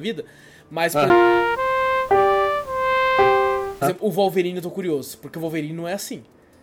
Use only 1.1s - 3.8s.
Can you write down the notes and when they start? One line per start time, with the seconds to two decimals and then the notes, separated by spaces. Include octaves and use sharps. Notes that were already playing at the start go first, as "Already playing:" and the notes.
Already playing: F4 A#4
1.57 C5
2.11 G4 D5
2.65 C5
3.19 G4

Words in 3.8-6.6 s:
exemplo, o Wolverine eu tô curioso, porque o Wolverine não é assim.